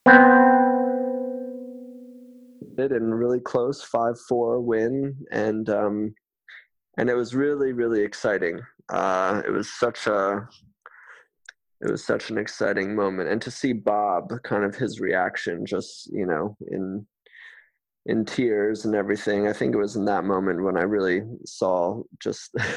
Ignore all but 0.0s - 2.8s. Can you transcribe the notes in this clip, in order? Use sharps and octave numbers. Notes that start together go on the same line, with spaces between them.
B3 C4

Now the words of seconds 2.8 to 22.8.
it in really close five four win, and um, and it was really really exciting. Uh, it was such a it was such an exciting moment, and to see Bob kind of his reaction, just you know in in tears and everything. I think it was in that moment when I really saw just